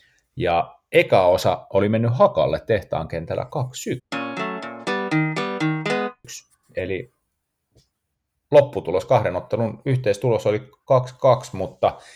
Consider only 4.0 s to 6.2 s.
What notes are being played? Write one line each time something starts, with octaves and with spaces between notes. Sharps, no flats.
A#2 C#4
F#3 A3
A#2
G3 B3
D#3
G3 B3
D#3
G#3 B3